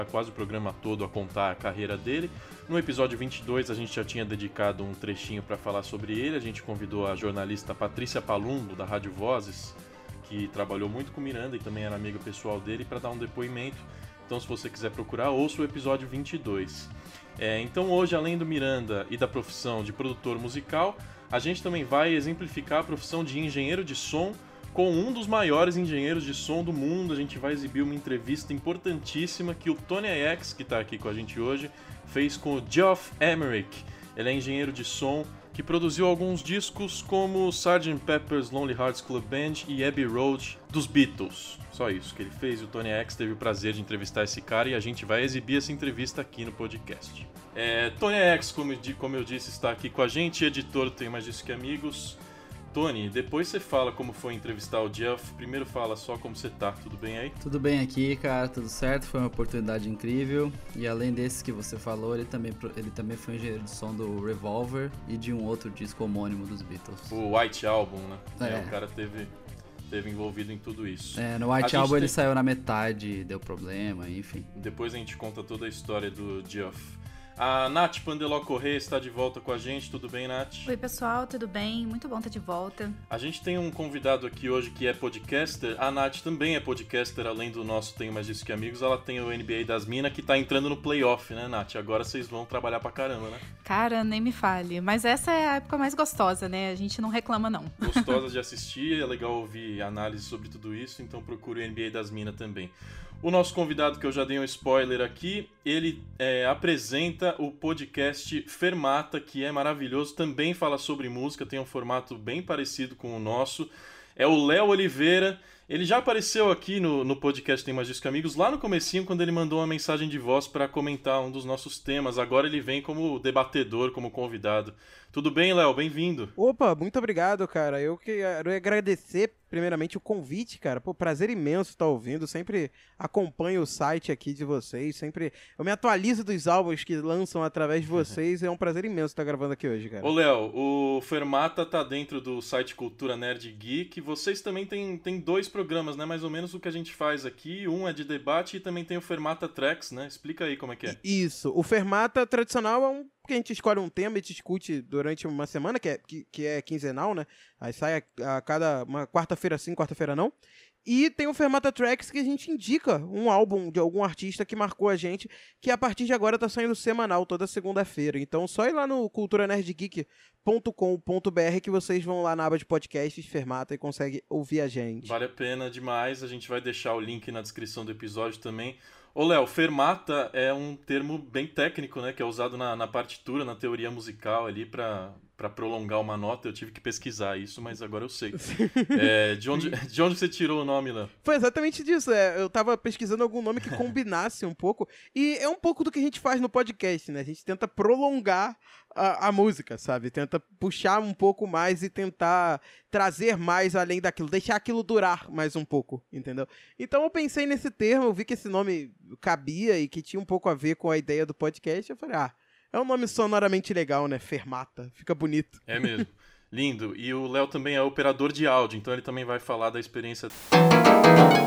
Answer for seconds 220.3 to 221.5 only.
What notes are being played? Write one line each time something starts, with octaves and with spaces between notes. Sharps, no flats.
E3 F#3 C5 G#5 A5
A#3 C#4 E4 F4
G3 G#3 A#3 E4 G4 A4
E3 A#3 D#4 E4 G#4
D3 F#3 A#3 C4
F#5 G#5